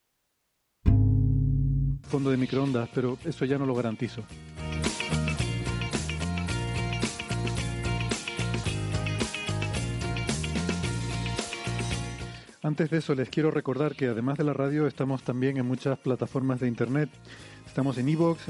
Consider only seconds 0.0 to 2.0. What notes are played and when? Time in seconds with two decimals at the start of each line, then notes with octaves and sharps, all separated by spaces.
0.86 G#1 C#3